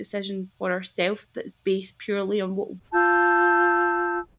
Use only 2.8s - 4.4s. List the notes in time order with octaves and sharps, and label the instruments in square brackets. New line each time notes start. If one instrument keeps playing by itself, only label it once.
[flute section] F4 A5 E6 G6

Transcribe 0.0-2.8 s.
decisions for ourselves that is based purely on what